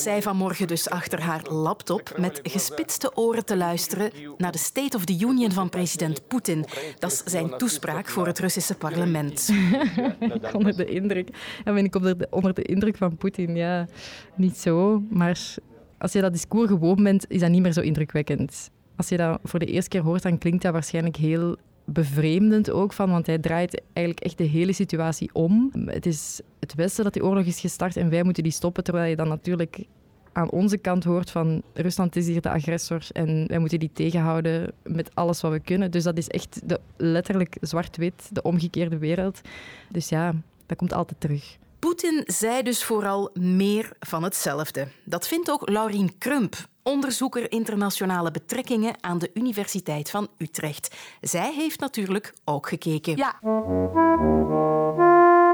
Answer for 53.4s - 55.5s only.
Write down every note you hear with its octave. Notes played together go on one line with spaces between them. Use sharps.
A3
F#2
E4
D#2
D#3
F4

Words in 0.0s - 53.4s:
zij vanmorgen dus achter haar laptop met gespitste oren te luisteren naar de State of the Union van president Poetin. Dat is zijn toespraak voor het Russische parlement. Ik onder de indruk. Ja, ben ik onder de, onder de indruk van Poetin? Ja, niet zo. Maar als je dat discours gewoon bent, is dat niet meer zo indrukwekkend. Als je dat voor de eerste keer hoort, dan klinkt dat waarschijnlijk heel bevreemdend ook van, want hij draait eigenlijk echt de hele situatie om. Het is het Westen dat die oorlog is gestart en wij moeten die stoppen, terwijl je dan natuurlijk aan onze kant hoort van Rusland is hier de agressor en wij moeten die tegenhouden met alles wat we kunnen. Dus dat is echt de, letterlijk zwart-wit, de omgekeerde wereld. Dus ja, dat komt altijd terug. Poetin zei dus vooral meer van hetzelfde. Dat vindt ook Laurien Krump, onderzoeker internationale betrekkingen aan de Universiteit van Utrecht. Zij heeft natuurlijk ook gekeken. Ja,